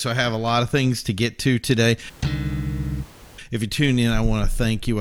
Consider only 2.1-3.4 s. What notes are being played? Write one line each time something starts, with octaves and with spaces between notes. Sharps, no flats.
C2 D3 D#3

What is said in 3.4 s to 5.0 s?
If you tune in, I want to thank you.